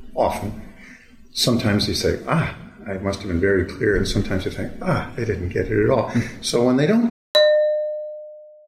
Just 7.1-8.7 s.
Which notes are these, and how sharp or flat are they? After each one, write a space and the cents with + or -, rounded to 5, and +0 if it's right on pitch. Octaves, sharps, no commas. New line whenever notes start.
D#5 -45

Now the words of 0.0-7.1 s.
Often. Sometimes they say, ah, I must have been very clear. And sometimes you think, ah, they didn't get it at all. So when they don't